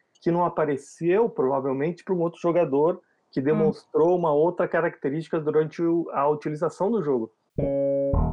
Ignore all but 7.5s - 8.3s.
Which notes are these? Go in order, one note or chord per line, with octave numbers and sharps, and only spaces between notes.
C#3
D#1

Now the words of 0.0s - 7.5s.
que não apareceu provavelmente para um outro jogador que demonstrou hum. uma outra característica durante a utilização do jogo.